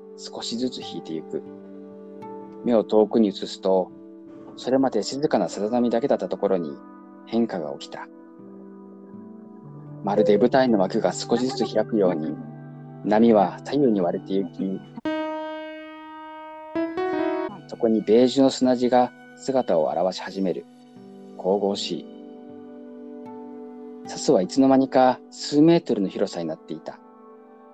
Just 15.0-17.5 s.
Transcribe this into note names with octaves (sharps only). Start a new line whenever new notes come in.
D#4
E4
F#4
D#4
E4